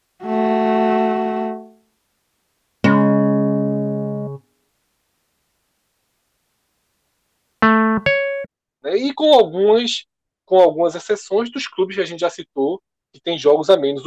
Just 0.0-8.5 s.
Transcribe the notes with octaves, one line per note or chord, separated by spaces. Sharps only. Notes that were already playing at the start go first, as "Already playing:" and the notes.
A3 F#4
C#3 G#3
A3
C#5